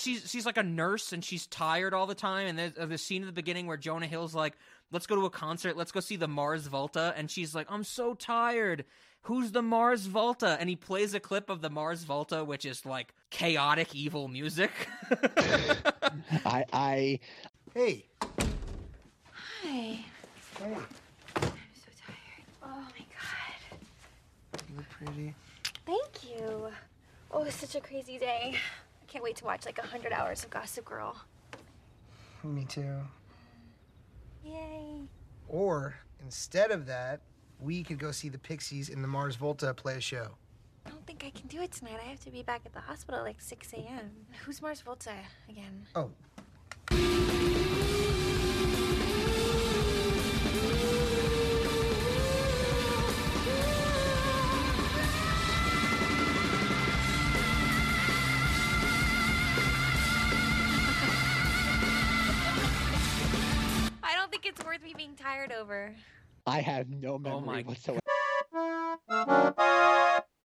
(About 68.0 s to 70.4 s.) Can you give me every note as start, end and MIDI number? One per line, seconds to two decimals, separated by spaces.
68.08 68.40 73
68.08 68.40 74
68.08 68.40 83
68.54 68.94 64
69.10 69.23 57
69.10 69.23 77
69.10 69.23 88
69.27 69.48 51
69.27 69.48 54
69.27 69.48 58
69.27 69.48 61
69.27 69.48 62
69.59 70.18 65
69.59 70.18 73
69.59 70.18 75
69.59 70.18 77
69.59 70.18 80
69.59 70.18 87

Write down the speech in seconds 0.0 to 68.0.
she's she's like a nurse and she's tired all the time. And there's uh, the scene at the beginning where Jonah Hill's like, "Let's go to a concert. Let's go see the Mars Volta." And she's like, "I'm so tired. Who's the Mars Volta?" And he plays a clip of the Mars Volta, which is like chaotic evil music. I I Hey. Hi. I'm You look pretty. Thank you. Oh, it's such a crazy day. I can't wait to watch like a hundred hours of Gossip Girl. Me too. Yay. Or instead of that, we could go see the Pixies in the Mars Volta play a show. I don't think I can do it tonight. I have to be back at the hospital at like 6 a.m. Who's Mars Volta again? Oh, tired over. I have no memory Oh my whatsoever.